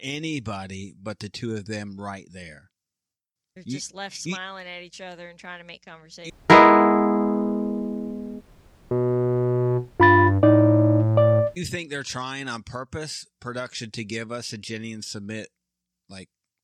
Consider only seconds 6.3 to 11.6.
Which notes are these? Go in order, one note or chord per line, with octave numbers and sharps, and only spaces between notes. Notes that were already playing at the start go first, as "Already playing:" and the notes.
G#3 B3 E4 A#4
B2
G2 F4 B5 A6
A2 D#4 D5
D5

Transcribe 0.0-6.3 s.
Anybody but the two of them right there. They're You- just left you- smiling at each other and trying to make conversation.